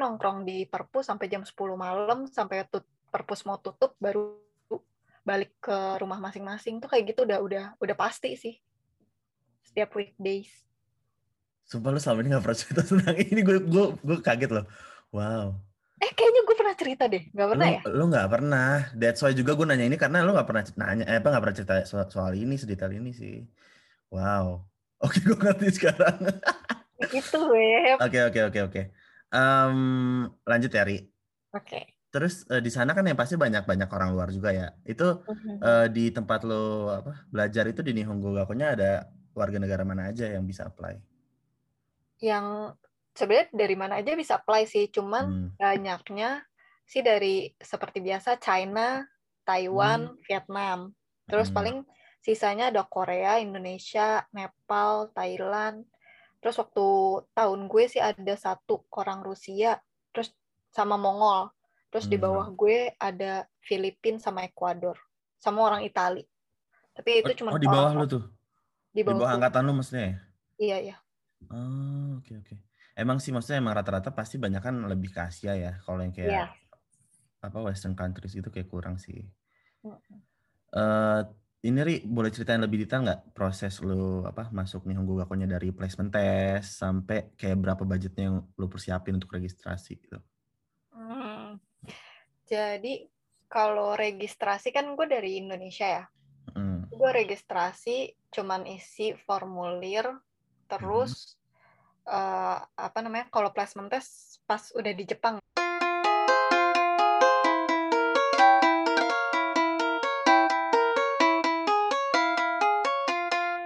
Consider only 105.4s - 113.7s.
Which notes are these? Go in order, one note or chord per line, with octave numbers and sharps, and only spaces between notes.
F4 F5
F4
G#4 E5
C5
F4 F5
F4
G#4
C5
E4
E4
A#4
C#5
F5
E4 G5
E4
A#4
G5
F5
C#5
E4
E4
A#4
C#5
E4 G5
E4
A#4
C#5
E4
E4
G#4
C#5
E4 F5
E4
G#4
C#5
F4 F5
F4 F5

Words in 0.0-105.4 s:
nongkrong di perpus sampai jam 10 malam sampai perpus mau tutup baru balik ke rumah masing-masing tuh kayak gitu udah udah udah pasti sih setiap weekdays. Sumpah lu selama ini gak pernah cerita tentang ini gue gue gue kaget loh. Wow. Eh kayaknya gue pernah cerita deh, nggak pernah lu, ya? Lu nggak pernah. That's why juga gue nanya ini karena lu nggak pernah nanya, eh, apa nggak pernah cerita soal, soal ini sedetail ini sih. Wow. Oke, gue ngerti sekarang. Itu web. Oke, oke, oke, oke. lanjut ya, Ri. Oke. Okay. Terus uh, di sana kan yang pasti banyak-banyak orang luar juga ya. Itu uh, di tempat lo apa belajar itu di Nihongo Gakonya ada warga negara mana aja yang bisa apply? Yang sebenarnya dari mana aja bisa apply sih, cuman hmm. banyaknya sih dari seperti biasa China, Taiwan, hmm. Vietnam. Terus hmm. paling sisanya ada Korea, Indonesia, Nepal, Thailand. Terus waktu tahun gue sih ada satu orang Rusia, terus sama Mongol. Terus hmm. di bawah gue ada Filipina sama Ekuador, sama orang Itali. Tapi itu oh, cuma Oh, di bawah lu tuh. Di bawah, di bawah angkatan lu maksudnya ya? Iya, iya. Oh, oke okay, oke. Okay. Emang sih maksudnya emang rata-rata pasti banyak kan lebih ke Asia ya. Kalau yang kayak yeah. apa Western countries itu kayak kurang sih. Uh, ini Ri, boleh ceritain lebih detail nggak proses lu apa masuk nih Honggo Gakonya dari placement test sampai kayak berapa budgetnya yang lu persiapin untuk registrasi gitu? Jadi kalau registrasi kan gue dari Indonesia ya. Hmm. Gue registrasi cuman isi formulir terus uh, apa namanya kalau placement test pas udah di Jepang